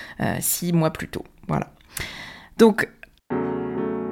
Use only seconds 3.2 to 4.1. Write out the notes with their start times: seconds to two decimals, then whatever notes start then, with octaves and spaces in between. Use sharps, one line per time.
3.30 E2 C#3 F#3 A3
3.75 E2 C#3 F#3 A3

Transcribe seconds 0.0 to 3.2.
euh, six mois plus tôt. Voilà. Donc,